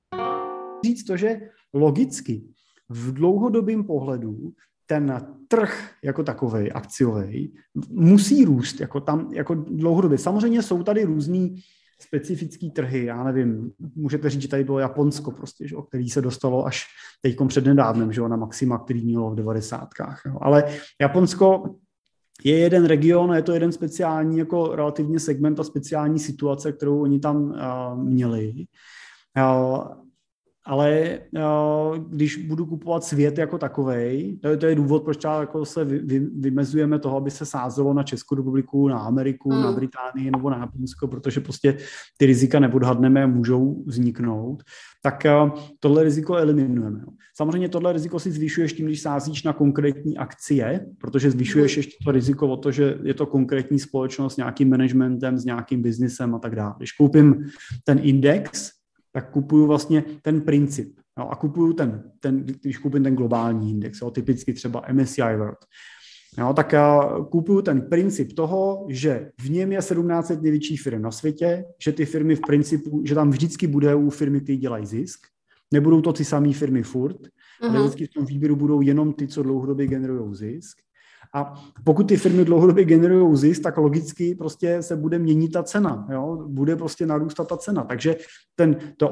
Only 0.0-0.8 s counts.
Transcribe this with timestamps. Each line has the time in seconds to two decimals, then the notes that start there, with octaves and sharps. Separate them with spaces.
0.12 F#4
0.18 A#3
0.24 C4
0.30 D4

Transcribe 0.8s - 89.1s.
říct to, že logicky v dlouhodobém pohledu ten trh jako takový akciový musí růst jako tam jako dlouhodobě. Samozřejmě jsou tady různý specifický trhy, já nevím, můžete říct, že tady bylo Japonsko prostě, že, který se dostalo až teď před nedávnem, že, na maxima, který mělo v 90. Jo. Ale Japonsko je jeden region, je to jeden speciální jako relativně segment a speciální situace, kterou oni tam uh, měli. Uh, ale uh, když budu kupovat svět jako takový, to, to je důvod, proč třeba jako se vy, vy, vymezujeme toho, aby se sázelo na Českou republiku, na Ameriku, mm. na Británii nebo na Japonsko, protože prostě ty rizika neodhadneme, můžou vzniknout, tak uh, tohle riziko eliminujeme. Samozřejmě tohle riziko si zvyšuješ tím, když sázíš na konkrétní akcie, protože zvyšuješ mm. ještě to riziko o to, že je to konkrétní společnost s nějakým managementem, s nějakým biznisem a tak dále. Když koupím ten index, tak kupuju vlastně ten princip. Jo, a kupuju ten, ten, když koupím ten globální index, jo, typicky třeba MSCI World, jo, tak já kupuju ten princip toho, že v něm je 17 největších firm na světě, že ty firmy v principu, že tam vždycky bude u firmy, které dělají zisk, nebudou to ty samé firmy furt, uh-huh. ale mhm. vždycky v tom výběru budou jenom ty, co dlouhodobě generují zisk. A pokud ty firmy dlouhodobě generují zisk, tak logicky prostě se bude měnit ta cena, jo? bude prostě narůstat ta cena. Takže ten, to